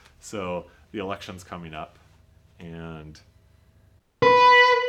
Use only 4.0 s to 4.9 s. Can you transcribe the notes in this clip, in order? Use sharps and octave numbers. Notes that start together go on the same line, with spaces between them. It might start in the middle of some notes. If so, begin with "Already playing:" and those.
B4